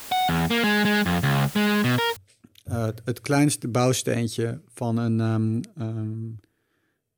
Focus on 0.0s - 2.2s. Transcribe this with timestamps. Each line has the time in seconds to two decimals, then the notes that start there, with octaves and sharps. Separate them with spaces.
0.12 F#5
0.29 E2
0.50 A#3
0.64 G#3
0.85 G#3
1.06 F2
1.23 C#2
1.56 G#3
1.84 B2
1.98 A#4